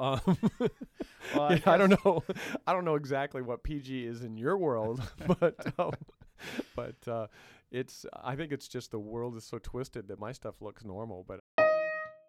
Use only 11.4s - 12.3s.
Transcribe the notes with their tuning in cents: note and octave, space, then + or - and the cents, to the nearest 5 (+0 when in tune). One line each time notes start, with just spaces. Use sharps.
D#5 +10